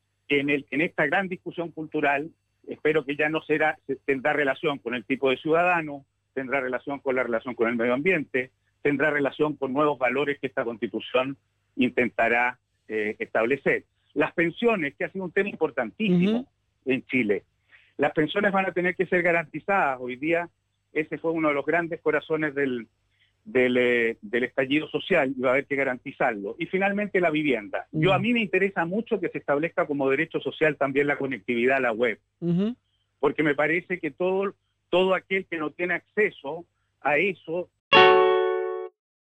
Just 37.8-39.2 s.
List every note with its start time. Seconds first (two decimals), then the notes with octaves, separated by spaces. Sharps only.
37.93 F#4 A4 C#5